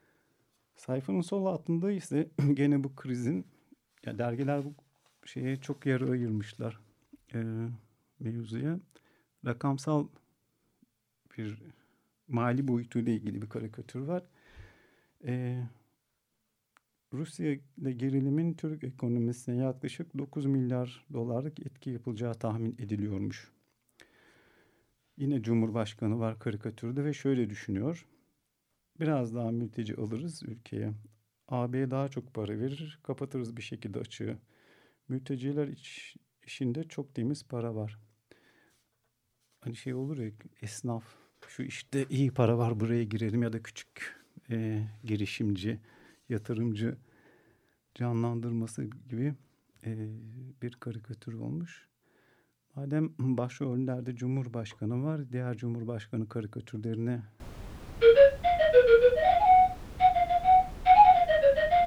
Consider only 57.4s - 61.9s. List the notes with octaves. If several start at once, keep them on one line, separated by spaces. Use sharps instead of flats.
A#4
C#5
F5
D#5
B4
A#4
B4
D#5
F#5
F5
G#5
F#5
F#5
F5
F5
F#5
F#5
G#5
F#5
F5
D#5
C#5
D#5
F5